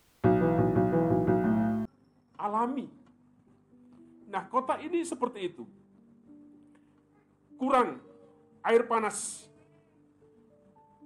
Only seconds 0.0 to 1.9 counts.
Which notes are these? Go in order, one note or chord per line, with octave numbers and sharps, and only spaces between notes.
B1
E3
B1
B1
E3
B1
B1
A2